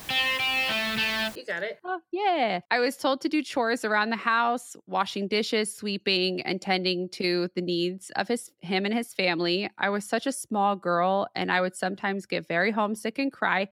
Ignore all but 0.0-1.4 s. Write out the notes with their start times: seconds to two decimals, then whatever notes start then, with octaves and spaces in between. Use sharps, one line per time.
0.10 C4
0.40 C4
0.69 A3
0.97 A3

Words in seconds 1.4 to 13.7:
You got it. Oh, yeah. I was told to do chores around the house, washing dishes, sweeping, and tending to the needs of his him and his family. I was such a small girl and I would sometimes get very homesick and cry